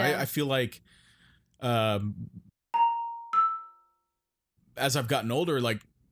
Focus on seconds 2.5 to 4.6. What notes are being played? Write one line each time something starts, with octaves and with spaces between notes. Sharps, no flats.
A#5
E6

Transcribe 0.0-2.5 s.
Yeah. I, I feel like um